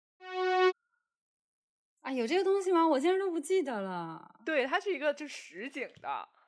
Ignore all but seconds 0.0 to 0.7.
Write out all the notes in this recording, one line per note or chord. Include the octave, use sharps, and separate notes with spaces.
F#4